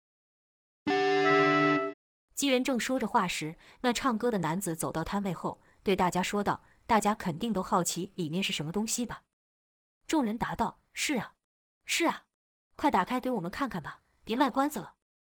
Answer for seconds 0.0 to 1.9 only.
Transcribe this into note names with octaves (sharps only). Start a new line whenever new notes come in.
D4 G4 F#5
E5